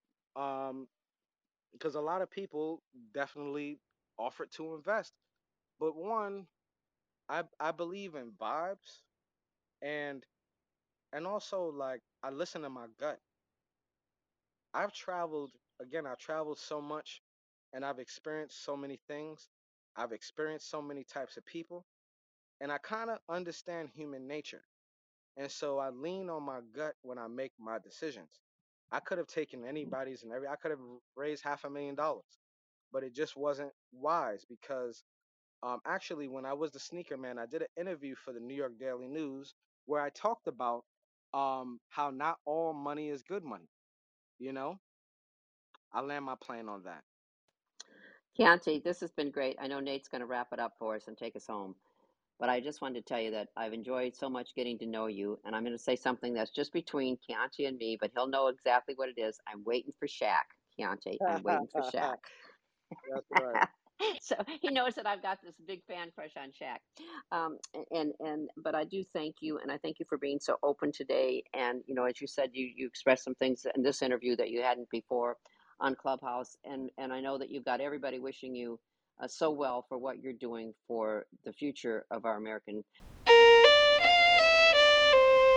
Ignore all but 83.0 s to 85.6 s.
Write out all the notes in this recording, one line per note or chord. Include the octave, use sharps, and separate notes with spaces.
A#4
D5
F5
E5
D5
C5